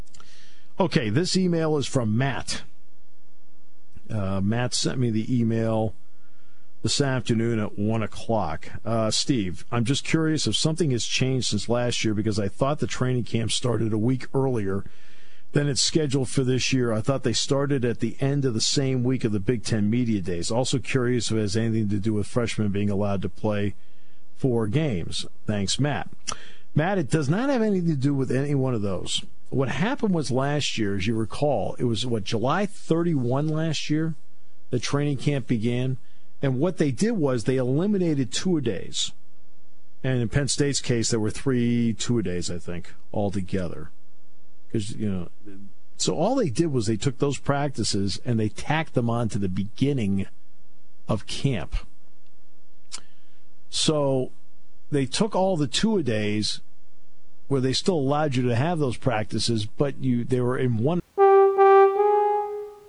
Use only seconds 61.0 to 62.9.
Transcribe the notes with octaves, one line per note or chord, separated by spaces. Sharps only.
G4
G4
G#4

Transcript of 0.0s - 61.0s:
Okay, this email is from Matt. Uh, Matt sent me the email this afternoon at 1 o'clock. Uh, Steve, I'm just curious if something has changed since last year because I thought the training camp started a week earlier than it's scheduled for this year. I thought they started at the end of the same week of the Big Ten Media Days. Also curious if it has anything to do with freshmen being allowed to play four games. Thanks, Matt. Matt, it does not have anything to do with any one of those. What happened was last year, as you recall, it was what July 31 last year, the training camp began. And what they did was they eliminated two a days. And in Penn State's case, there were three two a days, I think, altogether. Because, you know, so all they did was they took those practices and they tacked them on to the beginning of camp. So they took all the two a days where they still allowed you to have those practices, but you they were in one